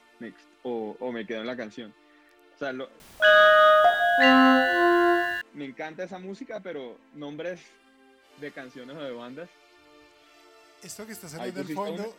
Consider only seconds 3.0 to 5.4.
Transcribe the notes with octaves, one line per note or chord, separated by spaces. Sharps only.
D#5 F#6 G#6 F#7
F5
C4 A6 B6 F7
F4